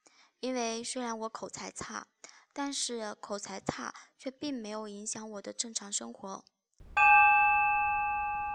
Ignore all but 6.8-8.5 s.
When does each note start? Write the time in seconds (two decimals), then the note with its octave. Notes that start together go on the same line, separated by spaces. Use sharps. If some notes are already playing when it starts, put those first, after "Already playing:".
6.97 G#5 D6 G6 D#7 E7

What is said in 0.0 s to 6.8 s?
因为虽然我口才差，但是口才差却并没有影响我的正常生活。